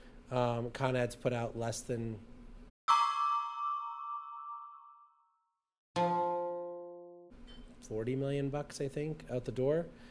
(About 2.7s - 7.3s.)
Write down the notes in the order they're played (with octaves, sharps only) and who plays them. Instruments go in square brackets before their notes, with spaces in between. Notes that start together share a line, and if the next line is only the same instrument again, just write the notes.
[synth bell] A#5 C#6 D6 E6
[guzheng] F3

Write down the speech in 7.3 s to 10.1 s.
40 million bucks, I think, out the door.